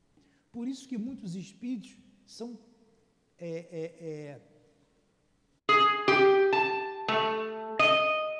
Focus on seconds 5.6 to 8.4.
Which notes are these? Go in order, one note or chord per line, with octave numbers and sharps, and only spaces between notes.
G#4
G4
A5
A3
D#5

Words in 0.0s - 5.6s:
Por isso que muitos espíritos são é, é, é,